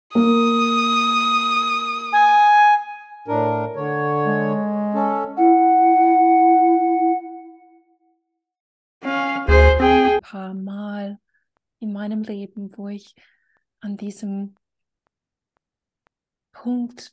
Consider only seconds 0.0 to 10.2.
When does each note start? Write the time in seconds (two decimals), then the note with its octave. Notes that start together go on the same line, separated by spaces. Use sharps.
0.15 A#3 D#6
2.13 G#5
3.28 A2 D4 A#4
3.76 D3 C#5
4.26 G#3
4.94 C#4 A4
5.37 E4 F#5
9.03 C#4 F5
9.48 D2 G#4 C5
9.80 C4 G#4 G5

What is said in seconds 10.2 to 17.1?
paar Mal in meinem Leben, wo ich an diesem Punkt